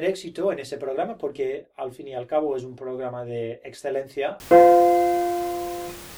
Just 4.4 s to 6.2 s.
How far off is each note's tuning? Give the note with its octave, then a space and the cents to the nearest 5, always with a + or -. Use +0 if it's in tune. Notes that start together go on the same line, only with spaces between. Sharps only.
F4 +0 C5 -35